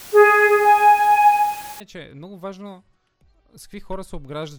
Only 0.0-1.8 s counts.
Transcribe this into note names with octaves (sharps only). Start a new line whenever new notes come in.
G#4
G#5